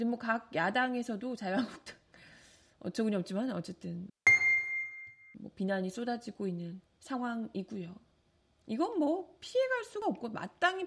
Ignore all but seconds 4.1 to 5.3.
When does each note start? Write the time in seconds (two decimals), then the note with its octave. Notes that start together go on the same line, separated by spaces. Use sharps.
4.27 C7